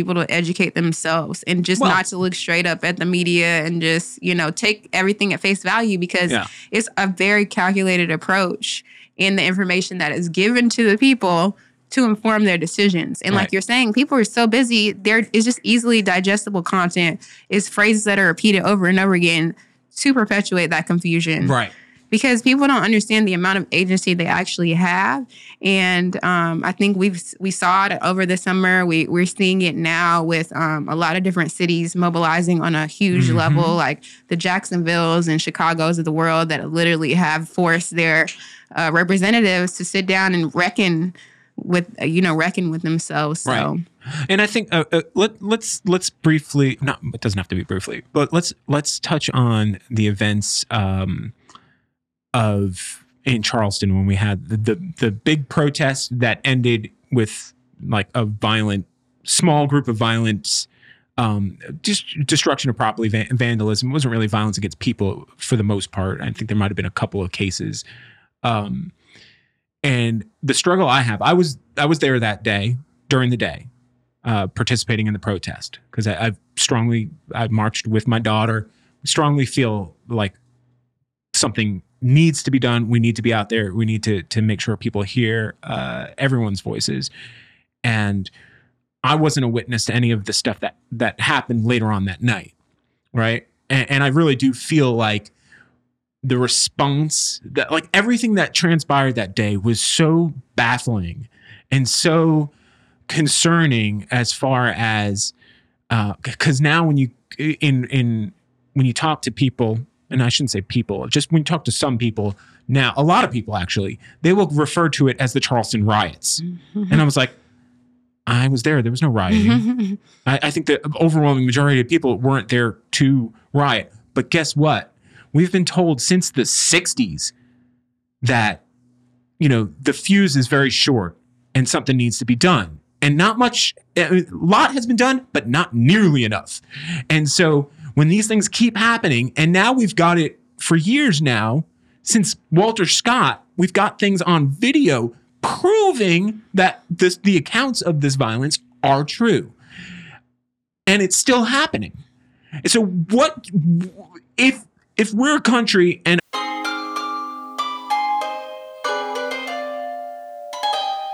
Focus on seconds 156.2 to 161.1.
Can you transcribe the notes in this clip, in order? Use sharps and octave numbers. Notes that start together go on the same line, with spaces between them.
C4 D#4 G#4 C6 D#6
D6 F6
D6 F6
B5 D6
G#5 C6
C5 D#5
C4 D#4 G#4 B4 D5
B4 D5
C5 D#5
D5 F5
B5
G#5
D#5 G5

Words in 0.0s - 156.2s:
people to educate themselves and just Well- not to look straight up at the media and just you know take everything at face value because Yeah. it's a very calculated approach in the information that is given to the people to inform their decisions. And Right. like you're saying, people are so busy, there is just easily digestible content, is phrases that are repeated over and over again to perpetuate that confusion Right. Because people don't understand the amount of agency they actually have. And um, I think we've we saw it over the summer. We we're seeing it now with um, a lot of different cities mobilizing on a huge Mhm. level, like the Jacksonvilles and Chicago's of the world that literally have forced their uh, representatives to sit down and reckon with uh, you know reckon with themselves. So Right. And I think uh, uh, let let's let's briefly not it doesn't have to be briefly, but let's let's touch on the events um, of in Charleston when we had the, the the big protest that ended with like a violent small group of violence um just destruction of property van- vandalism. It wasn't really violence against people for the most part. I think there might have been a couple of cases. Um and the struggle i have i was i was there that day during the day uh, participating in the protest because I've strongly I marched with my daughter. Strongly feel like something needs to be done. We need to be out there. We need to to make sure people hear uh, everyone's voices. And I wasn't a witness to any of the stuff that that happened later on that night, right? And, and I really do feel like the response that like everything that transpired that day was so baffling and so concerning as far as because now when you in in when you talk to people and I shouldn't say people, just when you talk to some people now, a lot of people actually, they will refer to it as the Charleston riots. And I was like, I was there. There was no rioting. I, I think the overwhelming majority of people weren't there to riot. But guess what? We've been told since the 60s that, you know, the fuse is very short and something needs to be done. And not much, a lot has been done, but not nearly enough. And so when these things keep happening, and now we've got it for years now, since Walter Scott, we've got things on video proving that this, the accounts of this violence are true. And it's still happening. So what if if we're a country and